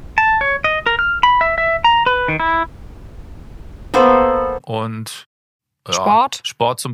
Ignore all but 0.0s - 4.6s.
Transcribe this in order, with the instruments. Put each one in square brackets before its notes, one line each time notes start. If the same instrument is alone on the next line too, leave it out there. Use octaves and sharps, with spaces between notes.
[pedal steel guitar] A5
C#5
D#5
A#4
F6
B5
E5
E5
A#5
B4
D#3
E4
[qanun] A#3 B3 A4 C5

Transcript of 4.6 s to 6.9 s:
und Ja, Sport? Sport zum